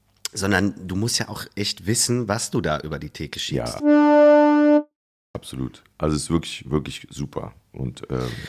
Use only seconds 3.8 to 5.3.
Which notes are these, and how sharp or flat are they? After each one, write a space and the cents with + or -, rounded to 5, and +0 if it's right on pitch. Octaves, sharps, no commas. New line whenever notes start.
D4 +15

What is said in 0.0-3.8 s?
sondern du musst ja auch echt wissen, was du da über die Theke Ja, schiebst.